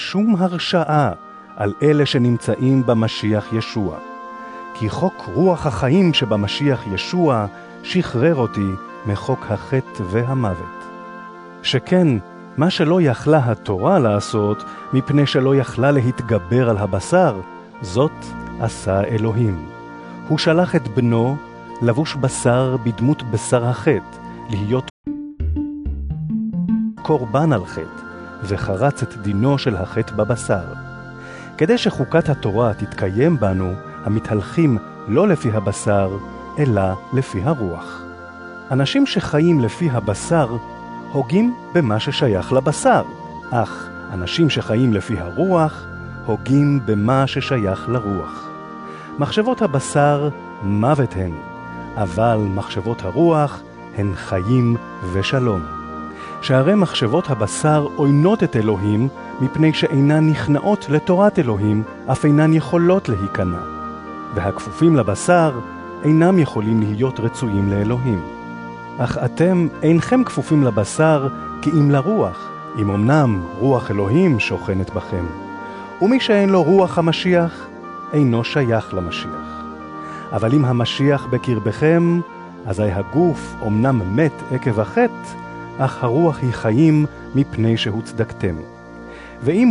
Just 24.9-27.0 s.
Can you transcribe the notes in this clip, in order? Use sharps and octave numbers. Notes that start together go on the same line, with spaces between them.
D4
D#2
D4
C#2
D#3
A3
F3
A3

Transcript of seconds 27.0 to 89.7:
קורבן על חטא, וחרץ את דינו של החטא בבשר. כדי שחוקת התורה תתקיים בנו, המתהלכים לא לפי הבשר, אלא לפי הרוח. אנשים שחיים לפי הבשר, הוגים במה ששייך לבשר, אך אנשים שחיים לפי הרוח, הוגים במה ששייך לרוח. מחשבות הבשר מוות הן, אבל מחשבות הרוח הן חיים ושלום. שהרי מחשבות הבשר עוינות את אלוהים, מפני שאינן נכנעות לתורת אלוהים, אף אינן יכולות להיכנע. והכפופים לבשר אינם יכולים להיות רצויים לאלוהים. אך אתם אינכם כפופים לבשר, כי אם לרוח, אם אמנם רוח אלוהים שוכנת בכם. ומי שאין לו רוח המשיח, אינו שייך למשיח. אבל אם המשיח בקרבכם, אזי הגוף אמנם מת עקב החטא, אך הרוח היא חיים מפני שהוצדקתם. ואם